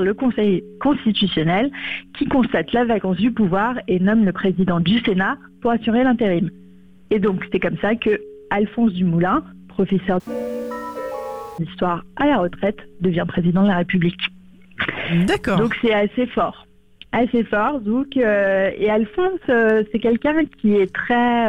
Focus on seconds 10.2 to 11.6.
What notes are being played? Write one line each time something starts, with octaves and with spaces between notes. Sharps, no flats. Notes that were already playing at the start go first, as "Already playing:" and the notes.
A#3 D4 B4 C#5 D5
B5 E6 A#6
A4 A#4 C5 D5
G#5 C#6